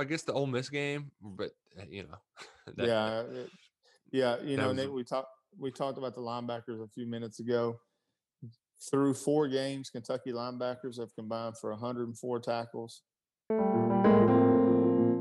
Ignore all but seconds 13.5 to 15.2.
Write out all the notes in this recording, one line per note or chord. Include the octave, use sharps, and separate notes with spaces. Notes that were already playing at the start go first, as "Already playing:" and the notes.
Already playing: A3
G3
A#2
G3
A2 G#3 A#3
F3
A#3 C4
A2
A2
F3
F3
A#2